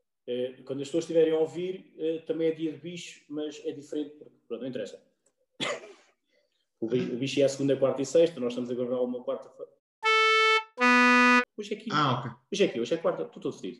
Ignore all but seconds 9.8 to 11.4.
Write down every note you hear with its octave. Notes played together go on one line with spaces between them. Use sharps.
A4
B3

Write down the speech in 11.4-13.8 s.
Hoje é aqui. Ah, ok. Hoje é aqui, hoje é quarta, estou todo fedido.